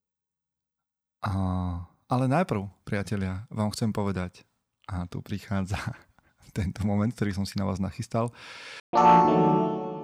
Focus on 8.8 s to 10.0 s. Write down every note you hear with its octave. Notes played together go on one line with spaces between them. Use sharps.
F3 A#3 D4 F#4 A4
D#3 F#3 A3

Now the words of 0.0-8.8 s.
A, ale najprv, priatelia, vám chcem povedať, a tu prichádza tento moment, ktorý som si na vás nachystal,